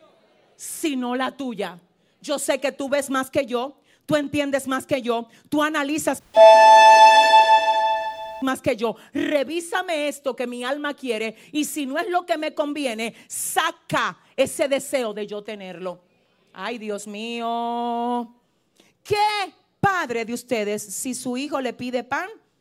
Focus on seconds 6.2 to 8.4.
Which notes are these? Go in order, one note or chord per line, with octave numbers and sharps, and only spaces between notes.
E5 A5